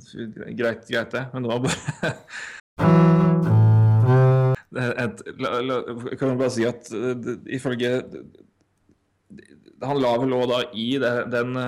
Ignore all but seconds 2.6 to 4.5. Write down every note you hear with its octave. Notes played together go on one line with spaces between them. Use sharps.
E3 F#3
A2
C3